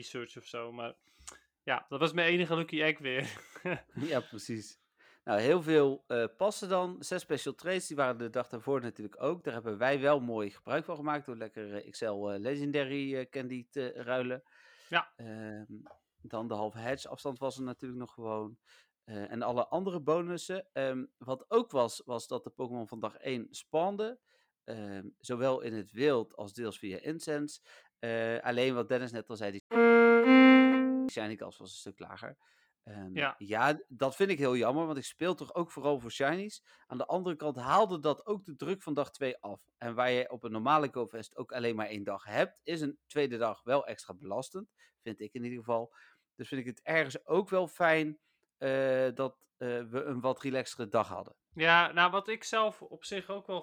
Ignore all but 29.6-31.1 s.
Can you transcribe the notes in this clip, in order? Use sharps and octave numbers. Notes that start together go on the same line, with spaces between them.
A#3
C4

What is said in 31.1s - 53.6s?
shiny kans was een stuk lager. Ehm, Ja. ja, dat vind ik heel jammer, want ik speel toch ook vooral voor shinies. Aan de andere kant haalde dat ook de druk van dag 2 af. En waar je op een normale GoFest ook alleen maar één dag hebt, is een tweede dag wel extra belastend. Vind ik in ieder geval. Dus vind ik het ergens ook wel fijn eh, dat eh, we een wat relaxtere dag hadden. Ja, nou wat ik zelf op zich ook wel